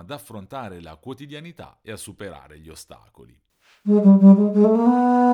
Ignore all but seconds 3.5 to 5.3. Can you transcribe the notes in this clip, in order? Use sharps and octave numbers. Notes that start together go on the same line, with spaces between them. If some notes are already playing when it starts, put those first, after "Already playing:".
G#3
G3
G3
G#3
G#3
A3
A#3
B3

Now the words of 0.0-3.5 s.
ad affrontare la quotidianità e a superare gli ostacoli.